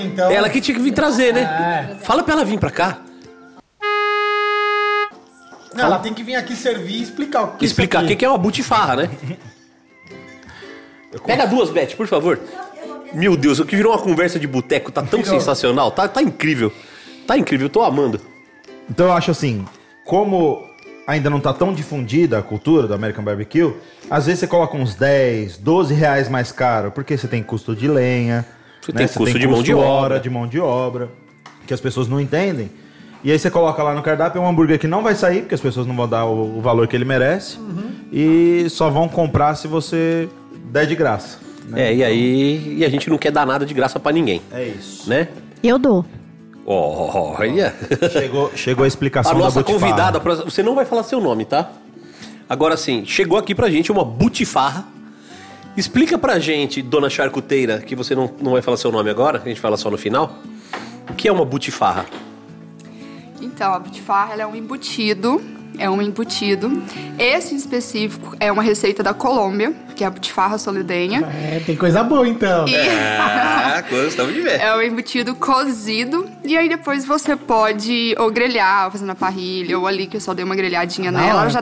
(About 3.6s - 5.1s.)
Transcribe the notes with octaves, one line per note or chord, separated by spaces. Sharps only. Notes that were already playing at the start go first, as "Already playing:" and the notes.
G#4